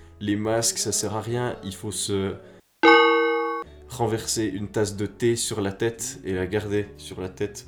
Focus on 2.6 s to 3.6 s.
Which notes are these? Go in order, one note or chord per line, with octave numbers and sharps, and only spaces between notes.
E4 A#4 G#5 C#6